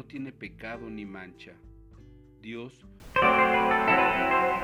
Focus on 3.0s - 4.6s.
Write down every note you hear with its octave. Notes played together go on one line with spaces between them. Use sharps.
C5
F#3 A3 C4 D5
C5
B4
A4
F#3 C4 E4 A4
B4
A4
C5